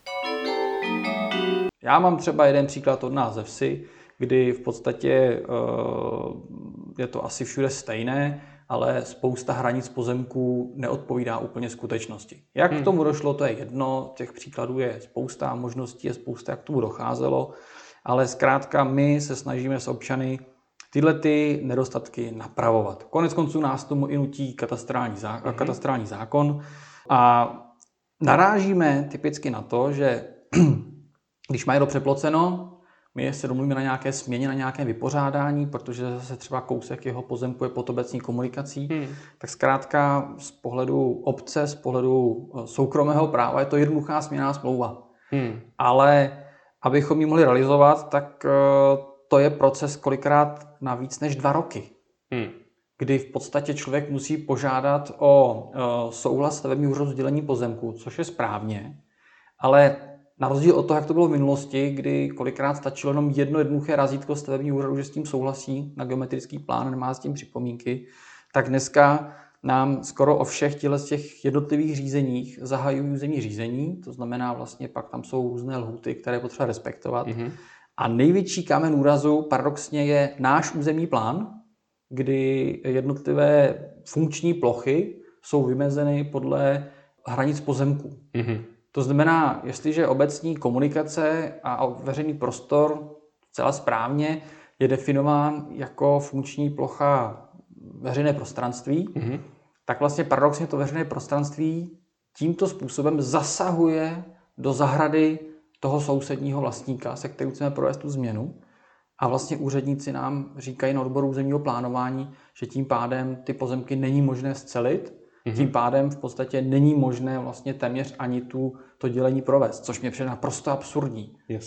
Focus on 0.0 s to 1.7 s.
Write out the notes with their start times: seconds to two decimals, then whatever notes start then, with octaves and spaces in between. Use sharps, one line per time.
0.06 C#5 F#5 B5 D6
0.23 C4 E4 A4 D5
0.45 G4 A4 C5 G5 A5 A#5
0.82 F#3 A#3 D#4 A#5 D#6
1.04 F#3 G#3 C#5 E5 D6 D#6
1.31 F#3 B3 D4 F#4 G4 F5